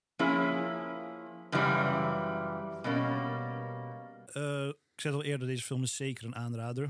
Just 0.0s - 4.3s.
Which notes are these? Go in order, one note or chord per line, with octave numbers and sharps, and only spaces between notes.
F3 A#3 C#4 E4 G#4
F#2 C#3 E3 G3
B2 G3 A#3 C#4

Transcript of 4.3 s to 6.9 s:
eh, ik zei al eerder, deze film is zeker een aanrader.